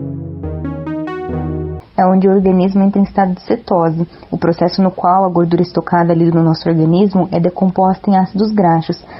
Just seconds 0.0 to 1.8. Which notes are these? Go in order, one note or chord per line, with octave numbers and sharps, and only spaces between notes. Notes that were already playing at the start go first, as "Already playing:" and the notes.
Already playing: F#2 C#3 E3
E2 D#3
C#4
D#4
F#4
E2 D#3